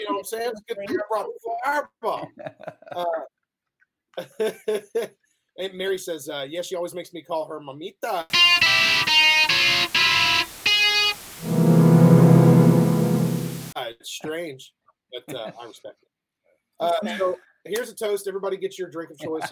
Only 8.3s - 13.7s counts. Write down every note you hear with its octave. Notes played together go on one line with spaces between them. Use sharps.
F4
E4 G4
D#4
F4 C#5
E4 F4
G#4
C3 E3 F3 G#3 A#3 B3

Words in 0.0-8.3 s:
You know what I'm saying? It's a good thing I brought the fireball. Uh, and Mary says, uh, "Yeah, she always makes me call her mamita.